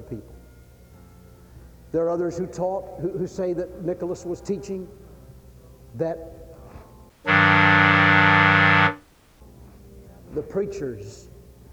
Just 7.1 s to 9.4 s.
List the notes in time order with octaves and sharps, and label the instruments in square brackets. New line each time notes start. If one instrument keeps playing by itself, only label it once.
[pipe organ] G2 D#3 F#3 D4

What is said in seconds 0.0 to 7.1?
people. There are others who taught, who, who say that Nicholas was teaching that